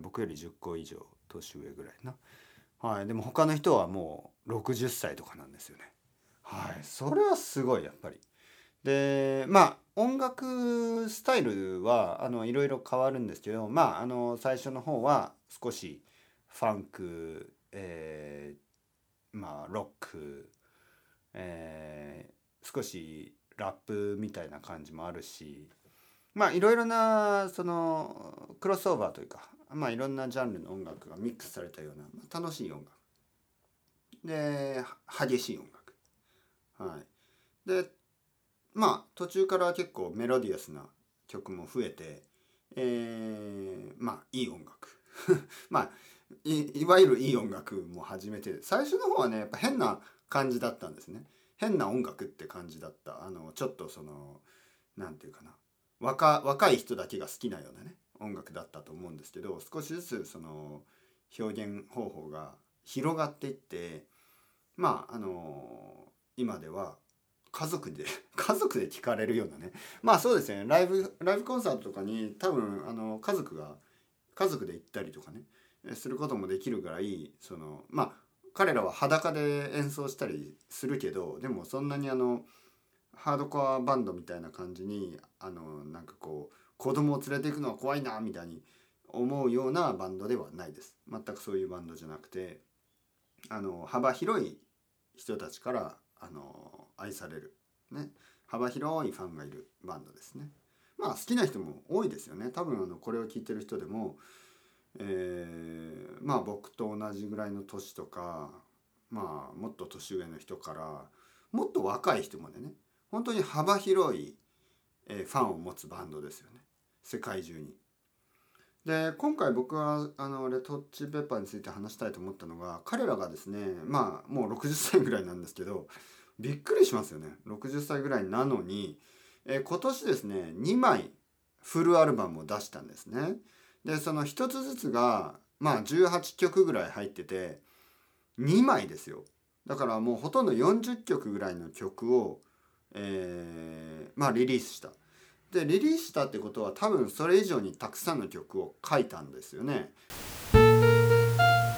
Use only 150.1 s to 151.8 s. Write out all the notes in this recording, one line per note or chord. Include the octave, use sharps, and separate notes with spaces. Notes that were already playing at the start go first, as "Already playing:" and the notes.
A#2 A4
A#4
A#4
F5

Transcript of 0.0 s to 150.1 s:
僕より10個以上年上ぐらいな。はい。でも他の人はもう60歳とかなんですよね。はい。それはすごいやっぱり。でまあ音楽スタイルはあのいろいろ変わるんですけどまああの最初の方は少しファンク、えー、まあロック、えー、少しラップみたいな感じもあるしまあいろいろなそのクロスオーバーというかまあいろんなジャンルの音楽がミックスされたようなまあ楽しい音楽。で激しい音楽。はい。でまあ途中から結構メロディアスな曲も増えて、えー、まあいい音楽。まあいいわゆるいい音楽も始めて最初の方はねやっぱ変な感じだったんですね。変な音楽って感じだった。あのちょっとその何て言うかな。若若い人だけが好きなようなね音楽だったと思うんですけど少しずつその表現方法が広がっていってまああの今では家族で家族で聞かれるようなね。まあそうですね。ライブライブコンサートとかに多分あの家族が家族で行ったりとかねすることもできるぐらいそのまあ彼らは裸で演奏したりするけどでもそんなにあのハードコアバンドみたいな感じにあのなんかこう子供を連れていくのは怖いなみたいに思うようなバンドではないです。全くそういうバンドじゃなくてあの幅広い人たちからあの愛される、ね、幅広いファンがいるバンドですね。まあ好きな人も多いですよね多分あのこれを聞いてる人でも、えー、まあ僕と同じぐらいの年とかまあもっと年上の人からもっと若い人までね本当に幅広い、えー、ファンを持つバンドですよね世界中に。で今回僕はあのレッドホッチペッパーについて話したいと思ったのが彼らがですねまあもう60歳ぐらいなんですけど びっくりしますよね60歳ぐらいなのに、え今年ですね2枚 フルアルバムを出したんですね。でその1つずつがまあ18曲ぐらい入ってて 2枚ですよ。だからもうほとんど40曲ぐらいの曲を、えー、まあリリースした。でリリースしたってことは多分それ以上にたくさんの曲を書いたんですよね。